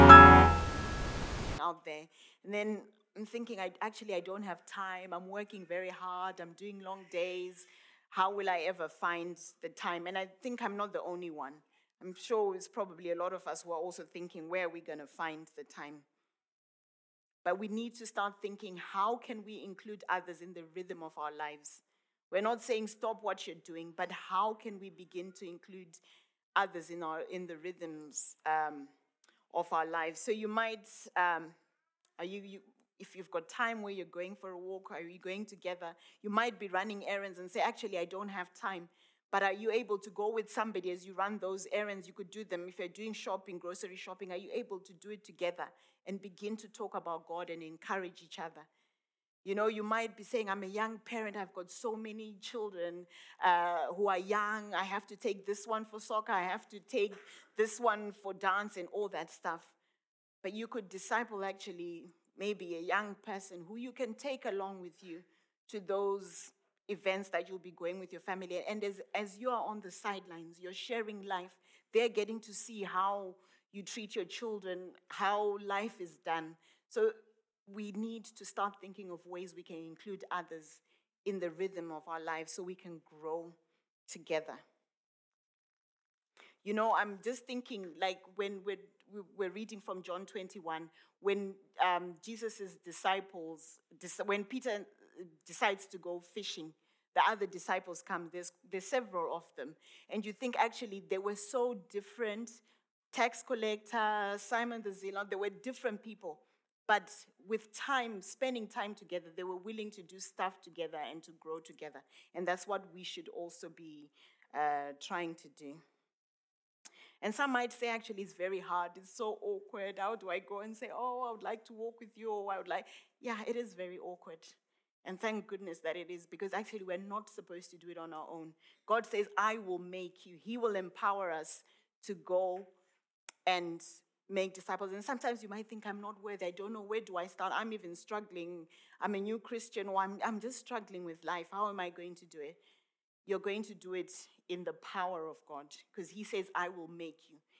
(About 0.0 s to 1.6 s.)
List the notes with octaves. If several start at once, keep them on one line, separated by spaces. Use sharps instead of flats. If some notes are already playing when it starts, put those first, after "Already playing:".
Already playing: E2 C#3 F#3
E6 G#6